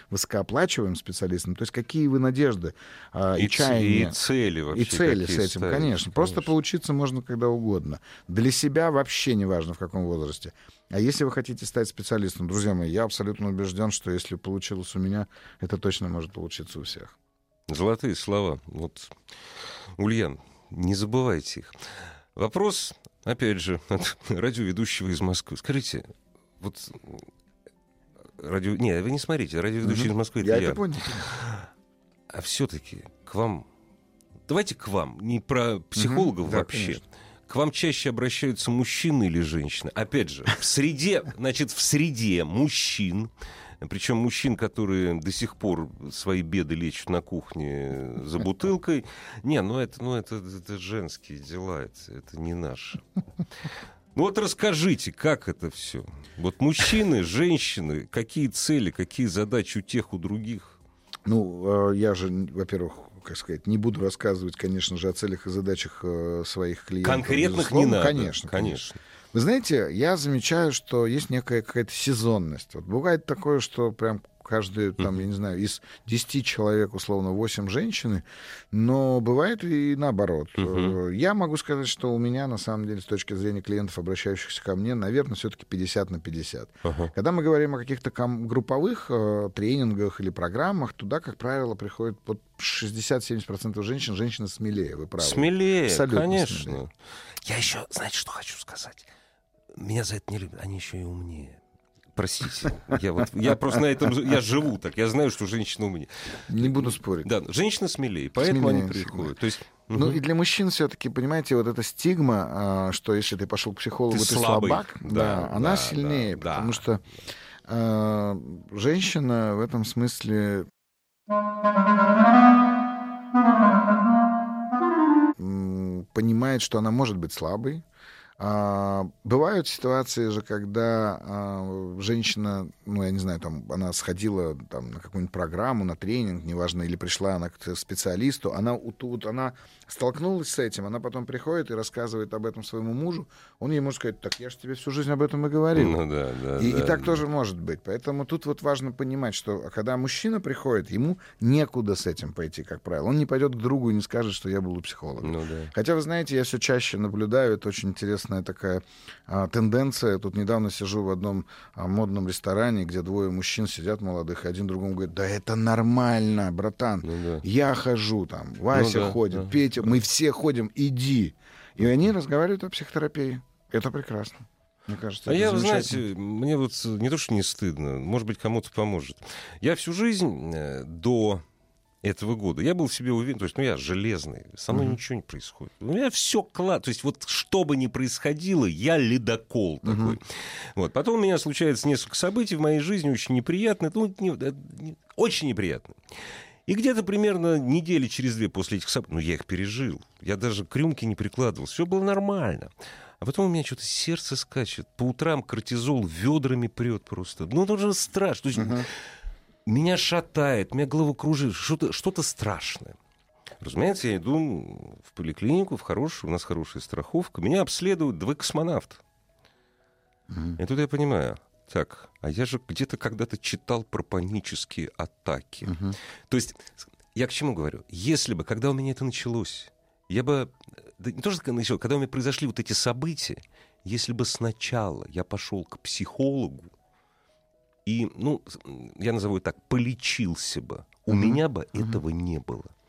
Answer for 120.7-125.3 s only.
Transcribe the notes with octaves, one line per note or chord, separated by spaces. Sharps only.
G#3
G#3
G3
G#3
G3
G#3
A3
A#3
B3
B3
A#3
A3
G#3
G3
G#3
A#3
B3
F4
E4
D#4
D4